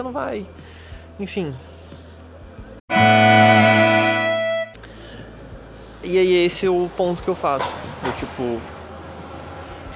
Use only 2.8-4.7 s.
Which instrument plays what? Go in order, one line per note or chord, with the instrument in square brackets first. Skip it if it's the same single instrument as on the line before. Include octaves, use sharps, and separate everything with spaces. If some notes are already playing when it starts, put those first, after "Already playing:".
[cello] A2 F#5 [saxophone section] B3 D4 E4 [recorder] E5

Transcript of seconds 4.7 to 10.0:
E aí esse é o ponto que eu faço. Do tipo.